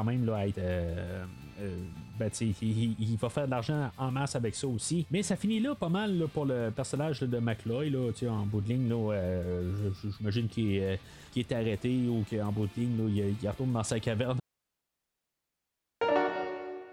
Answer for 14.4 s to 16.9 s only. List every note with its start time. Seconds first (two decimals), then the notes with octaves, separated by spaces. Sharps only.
16.01 A#4
16.08 D4
16.16 F#4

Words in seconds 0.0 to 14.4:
même là, à être. Euh, euh, ben, il, va faire de l'argent en masse avec ça aussi. Mais ça finit là pas mal pour le personnage de McLoy, là, en bout de ligne. J'imagine qu'il est, arrêté ou qu'en bout de ligne, il, il, retourne dans sa caverne